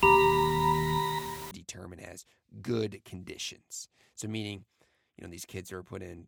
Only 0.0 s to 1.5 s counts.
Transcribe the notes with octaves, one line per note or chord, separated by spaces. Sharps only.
E1 D#2 G4 A#5 B5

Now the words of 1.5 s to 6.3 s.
determine as good conditions. So meaning you know, these kids are put in